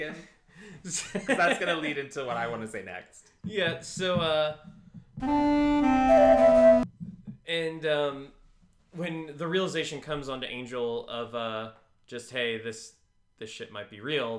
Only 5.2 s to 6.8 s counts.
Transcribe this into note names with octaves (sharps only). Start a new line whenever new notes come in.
C4
D4
C4
E5
D5
E5
B3 E5
E5